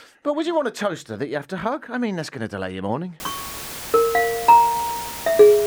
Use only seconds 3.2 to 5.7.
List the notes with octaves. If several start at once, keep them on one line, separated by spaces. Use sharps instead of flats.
C#6
A#4
F5
A#5
E5
G#4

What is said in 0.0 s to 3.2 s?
But would you want a toaster that you have to hug? I mean, that's going to delay your morning.